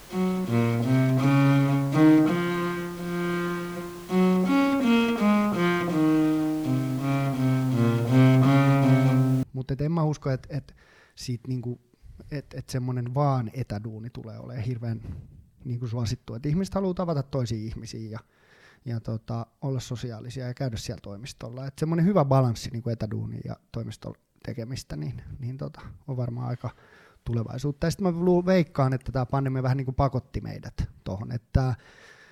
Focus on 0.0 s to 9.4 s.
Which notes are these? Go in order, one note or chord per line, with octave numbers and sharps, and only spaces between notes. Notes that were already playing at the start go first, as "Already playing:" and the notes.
F#3
A#2
C3
C#3
D#3
F3
F3
F#3
C#4
A#3
G#3
F3
D#3
C3
C#3
C3
A#2
C3
C#3
C3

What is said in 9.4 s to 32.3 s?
Mutta en mä usko, että et siitä niinku, et, et semmoinen vaan etäduuni tulee olemaan hirveän niinku suosittu. Et ihmiset haluaa tavata toisia ihmisiä ja, ja tota, olla sosiaalisia ja käydä siellä toimistolla. Et semmoinen hyvä balanssi niinku etäduuni ja toimistolla tekemistä niin, niin tota, on varmaan aika tulevaisuutta. Ja sitten mä veikkaan, että tämä pandemia vähän niin kuin pakotti meidät tuohon, että